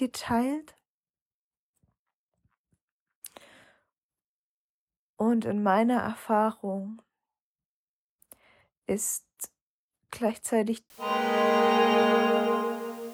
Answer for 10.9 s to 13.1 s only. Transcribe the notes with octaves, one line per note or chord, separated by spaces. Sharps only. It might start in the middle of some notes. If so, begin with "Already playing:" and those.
G#3 A#3 B4 D#5 G5 A#5 C6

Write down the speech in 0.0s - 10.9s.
dir teilt. Und in meiner Erfahrung ist gleichzeitig